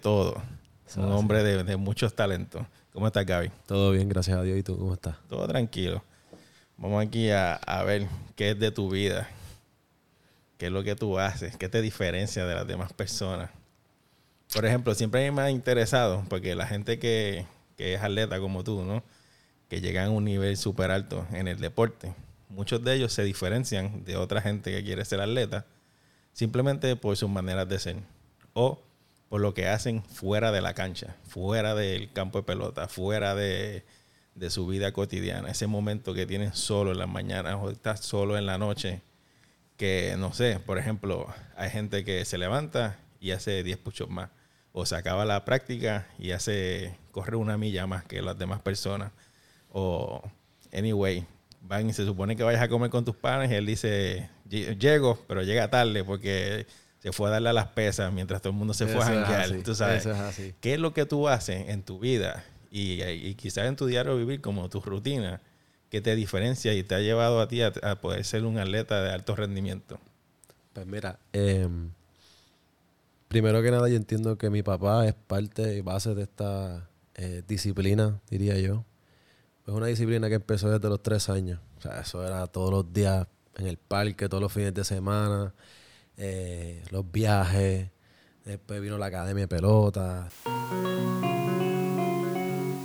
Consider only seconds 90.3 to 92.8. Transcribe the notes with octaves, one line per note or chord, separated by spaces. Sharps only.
B2 A#4
F#3
C#5
B2
C#3 F4
F#3
F#4
C#3
C#3 F4
F#3
F#4
C#3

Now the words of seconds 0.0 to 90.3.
todo. Eso Un así. hombre de, de muchos talentos. ¿Cómo estás, Gaby? Todo bien, gracias a Dios. ¿Y tú cómo estás? Todo tranquilo. Vamos aquí a, a ver qué es de tu vida, qué es lo que tú haces, qué te diferencia de las demás personas. Por ejemplo, siempre me ha interesado, porque la gente que, que es atleta como tú, ¿no? Que llegan a un nivel súper alto en el deporte, muchos de ellos se diferencian de otra gente que quiere ser atleta simplemente por sus maneras de ser o por lo que hacen fuera de la cancha, fuera del campo de pelota, fuera de, de su vida cotidiana, ese momento que tienen solo en las mañanas o estás solo en la noche, que no sé, por ejemplo, hay gente que se levanta y hace 10 push más, o se acaba la práctica y hace, corre una milla más que las demás personas, o anyway, van y se supone que vayas a comer con tus panes y él dice, "Lle- llego, pero llega tarde porque se fue a darle a las pesas mientras todo el mundo se fue a Eso janguear, tú sabes. Eso es. ¿Qué es lo que tú haces en tu vida y, y quizás en tu diario vivir como tu rutina que te diferencia y te ha llevado a ti a, a poder ser un atleta de alto rendimiento? Pues mira, em, primero que nada yo entiendo que mi papá es parte y base de esta eh, disciplina, diría yo. Es una disciplina que empezó desde los tres años. O sea, eso era todos los días en el parque, todos los fines de semana, eh, los viajes. Después vino la academia de pelota,